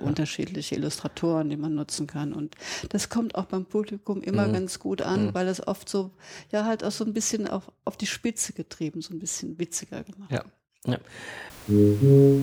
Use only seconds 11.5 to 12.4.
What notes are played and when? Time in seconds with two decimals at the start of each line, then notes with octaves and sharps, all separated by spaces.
11.69 G#2
12.01 C#3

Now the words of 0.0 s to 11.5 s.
unterschiedliche Illustratoren, die man nutzen kann. Und das kommt auch beim Publikum immer mhm. ganz gut an, mhm. weil es oft so, ja, halt auch so ein bisschen auf, auf die Spitze getrieben, so ein bisschen witziger gemacht. Ja. ja.